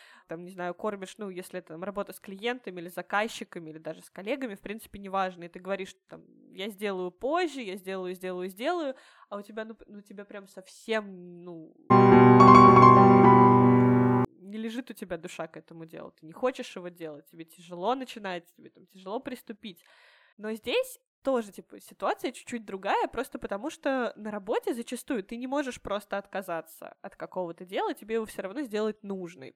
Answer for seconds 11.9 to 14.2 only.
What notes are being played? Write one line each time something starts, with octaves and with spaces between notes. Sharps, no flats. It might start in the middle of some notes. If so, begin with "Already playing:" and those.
Already playing: B2 G3 C6
B2
G3 C#6
C6
C#6
B2
C#6
C6
G3
B2 B5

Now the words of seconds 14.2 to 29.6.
не лежит у тебя душа к этому делу, ты не хочешь его делать, тебе тяжело начинать, тебе там тяжело приступить. Но здесь тоже, типа, ситуация чуть-чуть другая, просто потому что на работе зачастую ты не можешь просто отказаться от какого-то дела, тебе его все равно сделать нужно.